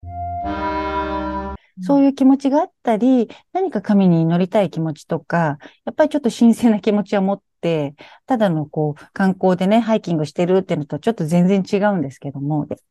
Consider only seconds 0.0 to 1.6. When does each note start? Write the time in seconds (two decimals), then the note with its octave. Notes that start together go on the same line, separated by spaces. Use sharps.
0.03 F2 F5
0.43 C#2 D#3 G3 B5